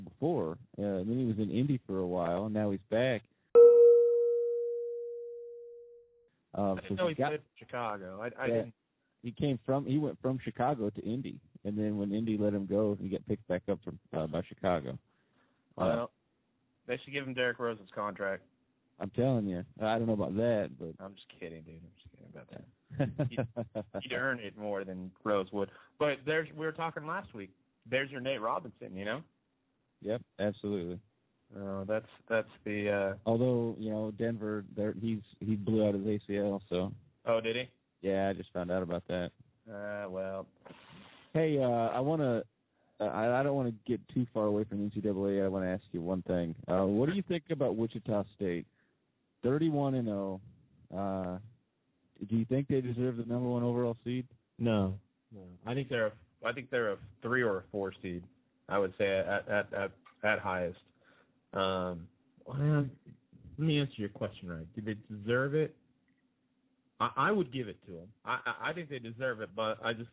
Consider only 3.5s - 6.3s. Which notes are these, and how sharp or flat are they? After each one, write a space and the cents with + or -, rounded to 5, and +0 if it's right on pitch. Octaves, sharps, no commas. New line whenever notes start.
A#4 +30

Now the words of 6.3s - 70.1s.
Um, I didn't so know he got, played for Chicago. I, I yeah, didn't. He came from. He went from Chicago to Indy, and then when Indy let him go, he got picked back up from uh, by Chicago. Well, they should give him Derrick Rose's contract. I'm telling you, I don't know about that, but I'm just kidding, dude. I'm just kidding about that. he'd, he'd earn it more than Rose would. But there's we were talking last week. There's your Nate Robinson, you know. Yep, absolutely. Oh, that's that's the. uh Although you know Denver, there he's he blew out his ACL, so. Oh, did he? Yeah, I just found out about that. Uh, well. Hey, uh I want to. Uh, I, I don't want to get too far away from NCAA. I want to ask you one thing. Uh What do you think about Wichita State? Thirty-one and zero. Uh Do you think they deserve the number one overall seed? No, no. I think they're. A, I think they're a three or a four seed. I would say at at at, at highest. Um, well, let me answer your question right. Do they deserve it? I, I would give it to them. I, I I think they deserve it, but I just